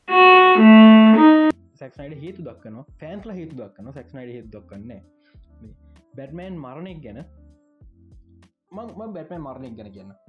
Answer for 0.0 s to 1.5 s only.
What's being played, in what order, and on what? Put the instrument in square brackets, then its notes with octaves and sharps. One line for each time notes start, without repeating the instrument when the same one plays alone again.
[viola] F#4
A3
D#4